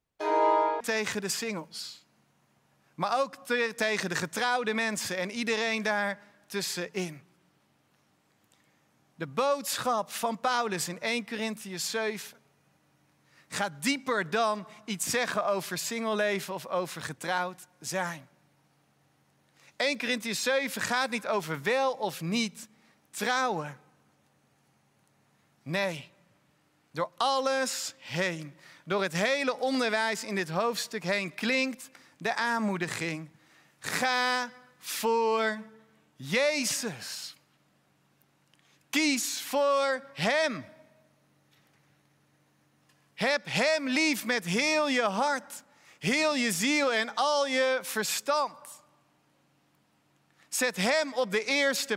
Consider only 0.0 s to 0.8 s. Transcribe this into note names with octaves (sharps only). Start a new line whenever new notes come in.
D#4 E4 G#4 A#4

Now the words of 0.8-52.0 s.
tegen de singles, maar ook tegen de getrouwde mensen en iedereen daar tussenin. De boodschap van Paulus in 1 Corinthians 7 gaat dieper dan iets zeggen over singleleven of over getrouwd zijn. 1 Corinthians 7 gaat niet over wel of niet trouwen. Nee, door alles heen, door het hele onderwijs in dit hoofdstuk heen klinkt de aanmoediging. Ga voor Jezus. Kies voor Hem. Heb Hem lief met heel je hart, heel je ziel en al je verstand. Zet Hem op de eerste